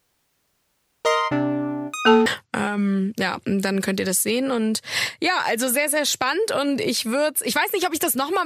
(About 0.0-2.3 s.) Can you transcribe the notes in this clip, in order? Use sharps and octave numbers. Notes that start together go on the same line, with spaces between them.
A#4 D#5 C6
C3 D4
D#6
A#3 A4 A5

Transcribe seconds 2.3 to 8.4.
Ähm, ja, dann könnt ihr das sehen und ja, also sehr, sehr spannend und ich würde, ich weiß nicht, ob ich das nochmal